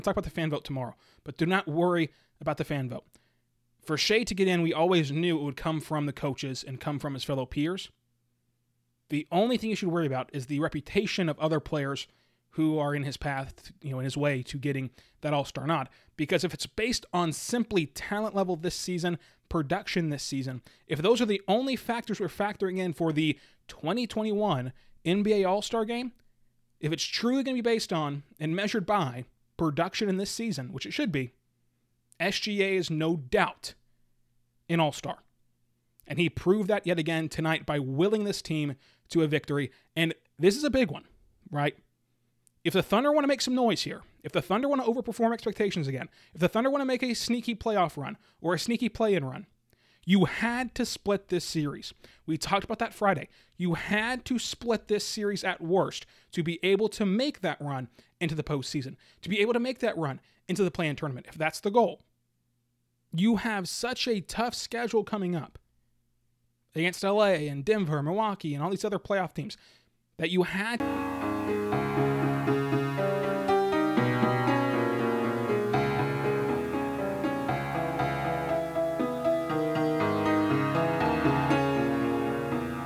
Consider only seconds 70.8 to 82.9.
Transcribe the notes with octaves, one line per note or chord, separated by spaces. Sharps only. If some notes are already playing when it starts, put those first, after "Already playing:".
Already playing: D#2 G#2 C#4
C#4
G#2
G#3
C#2
C#3
C#3
C#3
C#3
G3
G3
G4
D#4
B2
B2
C#4
A#2
A#2
A#2
G#3
C#2
C#2
G#3
E2
C#4
G3
C#4
C#2
E3
C#2
E3
E4
E4
B3
E4
D#3
D#3
G#2
D#4
C#3
E3
D#2
C#3
C#4
A#2
A#2
A#2
E2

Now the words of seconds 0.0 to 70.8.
to talk about the fan vote tomorrow, but do not worry about the fan vote. For Shai to get in, we always knew it would come from the coaches and come from his fellow peers. The only thing you should worry about is the reputation of other players who are in his path, you know, in his way to getting that All Star nod. Because if it's based on simply talent level this season, production this season, if those are the only factors we're factoring in for the 2021 NBA All Star game, if it's truly going to be based on and measured by production in this season, which it should be, SGA is no doubt an All Star. And he proved that yet again tonight by willing this team to a victory. And this is a big one, right? If the Thunder want to make some noise here, if the Thunder want to overperform expectations again, if the Thunder want to make a sneaky playoff run or a sneaky play in run, you had to split this series. We talked about that Friday. You had to split this series at worst to be able to make that run into the postseason, to be able to make that run into the play in tournament, if that's the goal. You have such a tough schedule coming up against LA and Denver, Milwaukee, and all these other playoff teams that you had